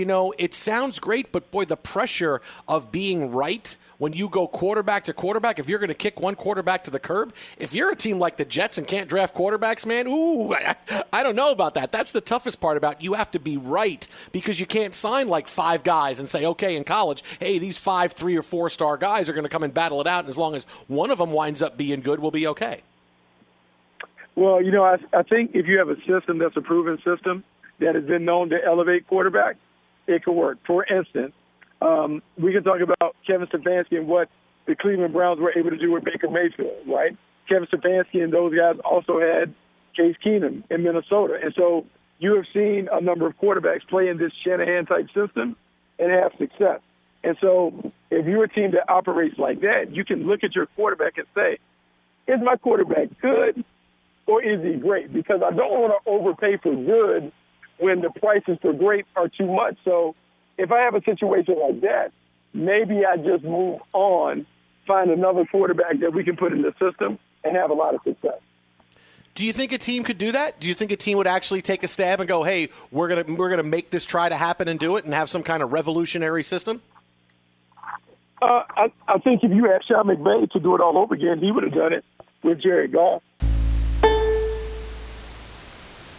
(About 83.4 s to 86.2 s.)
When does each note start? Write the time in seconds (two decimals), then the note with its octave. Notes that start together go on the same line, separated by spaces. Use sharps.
83.42 A1
84.03 A4